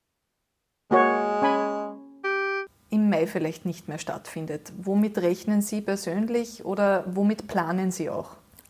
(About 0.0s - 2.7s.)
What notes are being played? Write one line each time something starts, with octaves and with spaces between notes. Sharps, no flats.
G#3 A#3 F#4 C#5
C#4 G#5 B5
G4